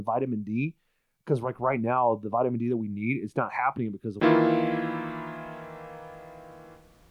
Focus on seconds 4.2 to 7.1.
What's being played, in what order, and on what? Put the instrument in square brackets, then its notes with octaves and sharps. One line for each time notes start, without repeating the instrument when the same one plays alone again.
[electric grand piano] D#3 E3 A#3 E4 F4